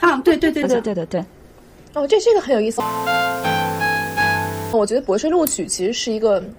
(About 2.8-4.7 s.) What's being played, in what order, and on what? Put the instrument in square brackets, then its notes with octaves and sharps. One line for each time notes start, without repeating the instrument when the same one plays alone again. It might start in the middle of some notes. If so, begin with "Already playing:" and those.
Already playing: [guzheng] A#2 F3 A3 C4
[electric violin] F5
[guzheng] G2 E3 A3 [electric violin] G5
[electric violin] G#5
[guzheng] G2 E3 A3 [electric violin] G#5